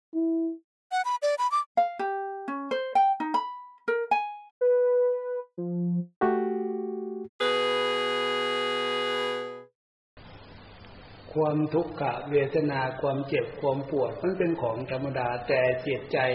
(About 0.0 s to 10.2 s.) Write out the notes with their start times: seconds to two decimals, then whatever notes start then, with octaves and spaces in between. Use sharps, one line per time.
0.14 E4
0.92 F#5
1.05 B5
1.22 D5
1.38 B5
1.52 D6
1.77 F5
1.99 G4
2.48 C#4
2.71 C5
2.95 G5
3.20 D#4
3.34 B5
3.88 A#4
4.11 G#5
4.61 B4
5.58 F3
6.21 A3 F#4 G4
7.40 B2 G#4 B4